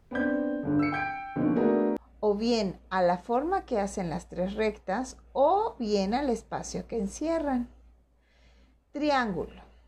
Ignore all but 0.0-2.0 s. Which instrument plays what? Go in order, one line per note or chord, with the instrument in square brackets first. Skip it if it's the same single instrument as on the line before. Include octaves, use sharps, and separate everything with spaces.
[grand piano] B3 C4 D4 G6
G1 G2 D3
E6 C#7
G5 G6 D7
B2 D3 D#3 F3 A#3 C#4
A3 B3 D4 F#4 G#4 A#4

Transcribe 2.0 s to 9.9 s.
o bien a la forma que hacen las tres rectas o bien al espacio que encierran. Triángulo.